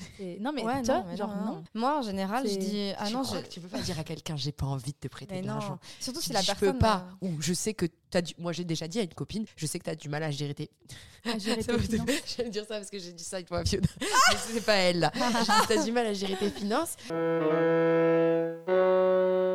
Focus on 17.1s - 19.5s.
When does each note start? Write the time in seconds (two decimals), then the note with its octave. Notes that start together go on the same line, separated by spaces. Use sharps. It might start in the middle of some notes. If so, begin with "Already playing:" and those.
Already playing: E3
17.39 D#3
17.50 E3
18.68 F#3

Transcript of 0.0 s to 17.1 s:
C'est- Non, mais Ouais, non, mais genre non. Moi, en général, je dis ah Tu non, crois je- que tu peux pas dire à quelqu'un j'ai pas envie de te prêter mais de non. l'argent? Surtout si la dis, je personne peux pas. euh, Ou je sais que t'as du... Moi j'ai déjà dit à une copine, je sais que tu as du mal à gérer À me fait- finances. J'aime dire ça parce que j'ai dit ça avec toi, Fiona. Mais c'est pas elle, là. J'ai dit, T'as du mal à gérer tes finances.